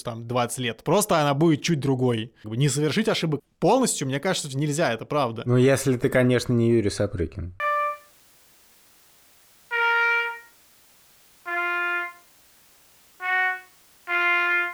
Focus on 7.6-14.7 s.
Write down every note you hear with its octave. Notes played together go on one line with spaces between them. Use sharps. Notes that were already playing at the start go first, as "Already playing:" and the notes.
Already playing: D5
A#4
F4
F#4
F4